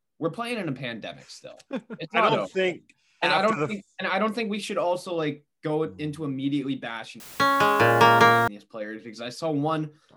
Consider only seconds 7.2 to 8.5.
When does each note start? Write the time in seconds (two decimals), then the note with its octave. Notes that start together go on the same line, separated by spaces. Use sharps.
7.40 C#4
7.60 G#3
7.80 A#2
8.01 A#3
8.21 A#3